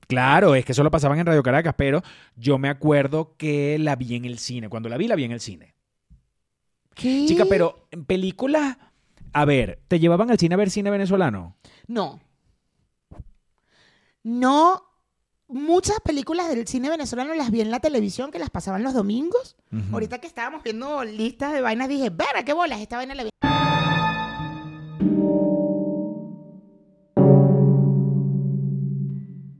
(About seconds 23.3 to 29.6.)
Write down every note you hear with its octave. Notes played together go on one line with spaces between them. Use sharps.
A1 D3 C#4 A5 D#6
D#3
F#3 G3 A3 D4 D#4
C#3 F#3 G3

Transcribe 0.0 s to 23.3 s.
Claro, es que eso lo pasaban en Radio Caracas, pero yo me acuerdo que la vi en el cine. Cuando la vi, la vi en el cine. ¿Qué? Chica, pero en películas. A ver, ¿te llevaban al cine a ver cine venezolano? No. No. Muchas películas del cine venezolano las vi en la televisión que las pasaban los domingos. Ahorita que estábamos viendo listas de vainas dije, verá qué bolas, esta vaina la vi